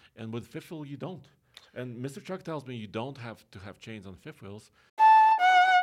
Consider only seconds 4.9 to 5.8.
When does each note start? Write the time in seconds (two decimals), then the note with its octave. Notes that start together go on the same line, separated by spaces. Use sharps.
5.00 A5
5.41 F#5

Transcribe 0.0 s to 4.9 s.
and with fifth wheel, you don't. And Mr. Truck tells me you don't have to have chains on fifth wheels